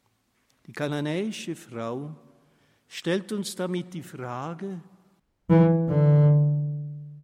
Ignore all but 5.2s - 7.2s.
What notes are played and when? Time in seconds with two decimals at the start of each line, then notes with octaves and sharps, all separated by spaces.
5.50 E3
5.89 D3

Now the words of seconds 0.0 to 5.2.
Die kananäische Frau stellt uns damit die Frage,